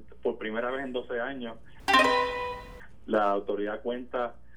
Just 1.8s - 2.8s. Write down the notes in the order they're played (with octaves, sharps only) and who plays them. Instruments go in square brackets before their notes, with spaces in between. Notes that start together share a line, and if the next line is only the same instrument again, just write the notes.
[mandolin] G4
C4
D#5
B4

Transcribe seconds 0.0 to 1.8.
por primera vez en 12 años,